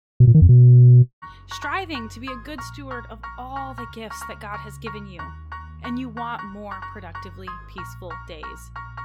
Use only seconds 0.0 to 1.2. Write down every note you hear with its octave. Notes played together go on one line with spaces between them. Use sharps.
B2
A#2
D#3
F2
B2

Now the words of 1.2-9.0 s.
striving to be a good steward of all the gifts that God has given you and you want more productively peaceful days.